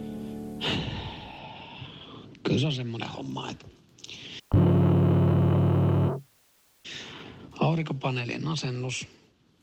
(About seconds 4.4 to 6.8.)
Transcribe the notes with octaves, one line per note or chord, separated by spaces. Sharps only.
G2 C#3 F3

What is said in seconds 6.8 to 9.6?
aurinkopaneelien asennus,